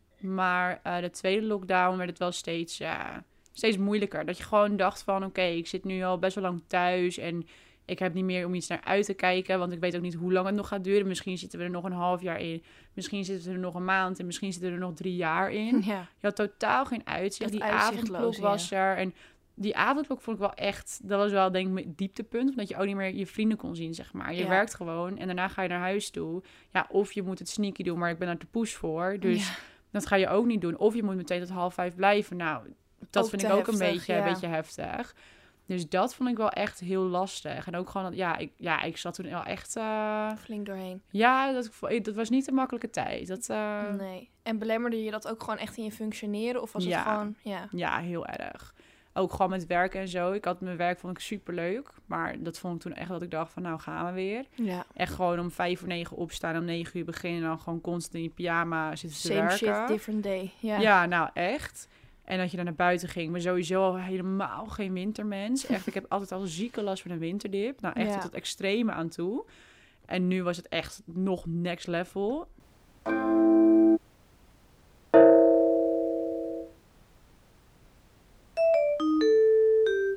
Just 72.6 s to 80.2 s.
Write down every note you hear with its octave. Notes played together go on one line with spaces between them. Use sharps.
A2 C4 G5
E4 A#4 C5 C#5 E5
E5
D5
D#4
A4
G4